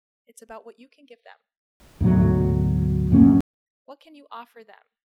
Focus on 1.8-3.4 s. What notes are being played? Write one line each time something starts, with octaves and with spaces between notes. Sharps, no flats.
D2 G#2 B2 F#3
D#1 F#2 A#3 C#4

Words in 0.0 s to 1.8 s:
It's about what you can give them.